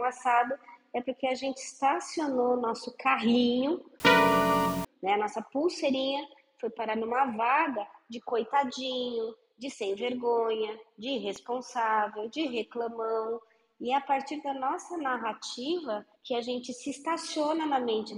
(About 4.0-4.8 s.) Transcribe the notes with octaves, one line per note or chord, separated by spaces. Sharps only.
F1 F#3 A3 C#4 D4 A#4 B4 A#5